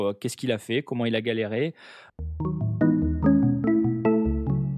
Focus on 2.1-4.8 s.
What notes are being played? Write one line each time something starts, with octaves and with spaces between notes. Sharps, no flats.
D#2
D#3 F#3
A2
E3 G#3 B3 D#4
D#2
D#3 G#3 C#4
B2
A3 E4
B2
A3 E4 A4
C#2
C#3 F#3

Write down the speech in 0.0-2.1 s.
euh, qu'est-ce qu'il a fait, comment il a galéré,